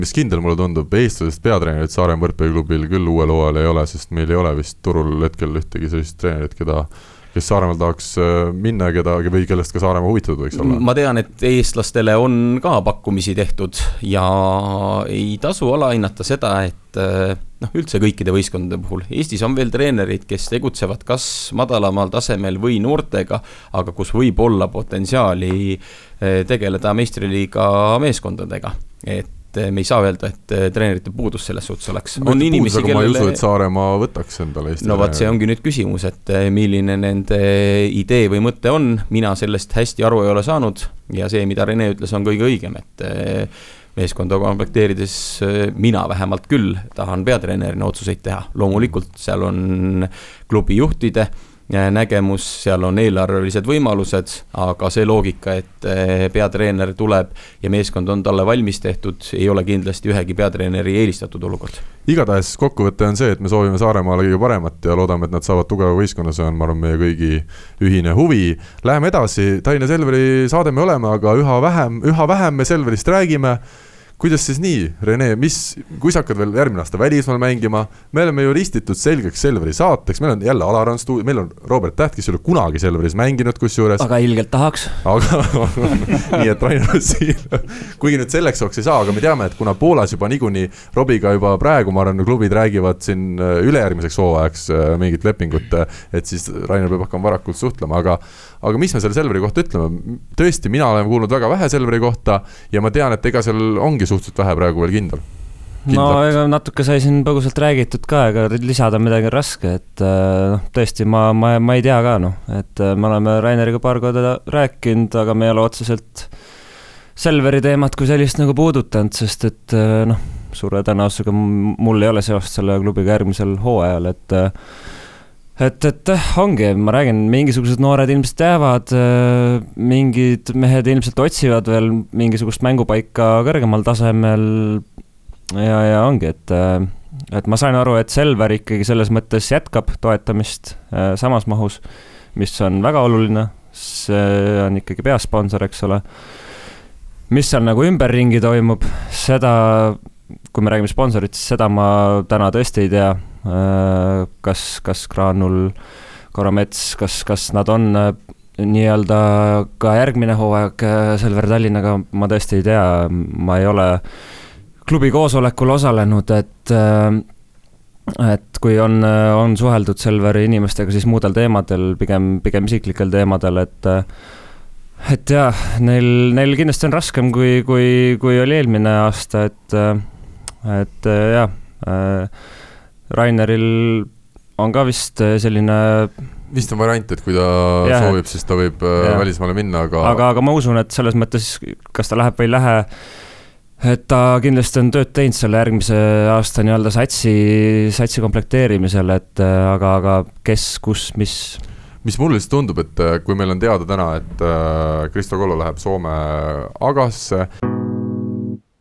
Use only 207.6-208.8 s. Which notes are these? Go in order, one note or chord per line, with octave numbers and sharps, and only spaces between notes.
G#2 B2